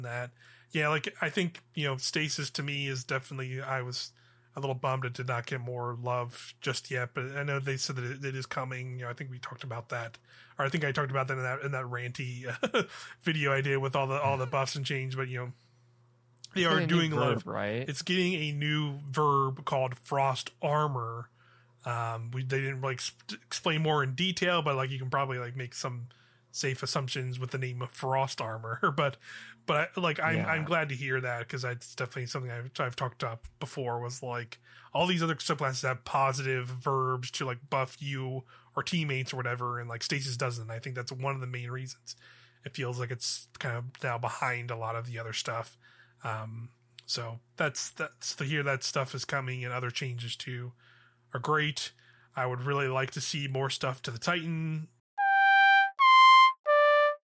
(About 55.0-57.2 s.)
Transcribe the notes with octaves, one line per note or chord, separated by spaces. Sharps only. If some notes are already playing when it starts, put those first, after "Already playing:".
G5
C6
D5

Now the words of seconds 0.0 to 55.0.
that yeah like I think you know stasis to me is definitely I was a little bummed it did not get more love just yet, but I know they said that it, it is coming. You know, I think we talked about that, or I think I talked about that in that in that ranty uh, video I did with all the all the buffs and change. But you know, they are doing a lot of. right. It's getting a new verb called frost armor. Um, we they didn't like sp- explain more in detail, but like you can probably like make some safe assumptions with the name of frost armor. but but I, like I'm Yeah. I'm glad to hear that because it's definitely something I've, I've talked up before. Was like all these other subclasses have positive verbs to like buff you or teammates or whatever, and like Stasis doesn't. I think that's one of the main reasons. It feels like it's kind of now behind a lot of the other stuff. Um, so that's that's to hear that stuff is coming and other changes too are great. I would really like to see more stuff to the Titan.